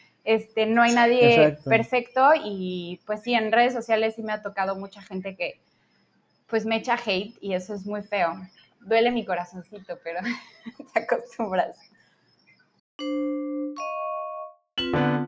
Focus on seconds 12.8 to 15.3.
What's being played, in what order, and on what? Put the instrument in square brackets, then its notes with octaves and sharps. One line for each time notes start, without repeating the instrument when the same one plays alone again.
[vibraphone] D4 C5
D#5 F5 C#6
[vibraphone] C4 F4 B4 [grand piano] F#7
[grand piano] D3 B3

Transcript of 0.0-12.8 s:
este, no hay nadie perfecto y pues sí, en redes sociales sí me ha tocado mucha gente que pues me echa hate y eso es muy feo. Duele mi corazoncito, pero te acostumbras.